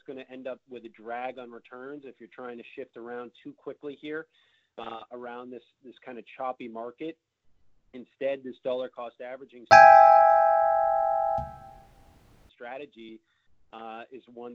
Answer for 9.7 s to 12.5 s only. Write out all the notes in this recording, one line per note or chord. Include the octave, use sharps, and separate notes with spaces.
E5 G5 G#5